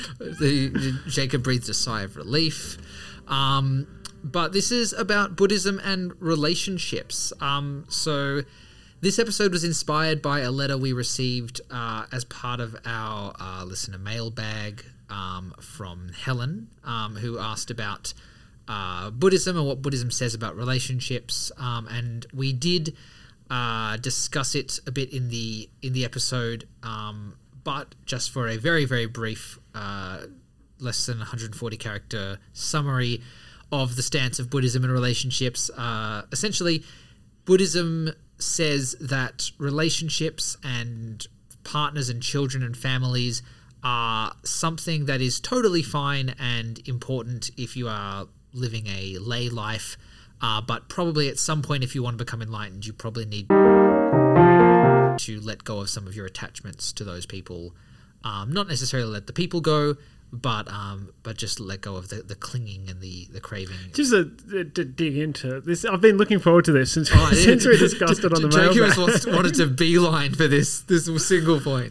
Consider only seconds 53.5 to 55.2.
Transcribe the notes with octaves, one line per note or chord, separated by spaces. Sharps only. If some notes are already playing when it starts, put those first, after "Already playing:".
Already playing: G3 D#4
A#3
C#4
C3 D#4
F3 F4
A#3
C3